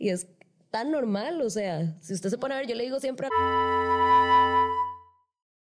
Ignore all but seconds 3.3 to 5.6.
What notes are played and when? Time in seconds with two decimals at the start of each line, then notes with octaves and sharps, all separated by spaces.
3.31 F2 A4 B5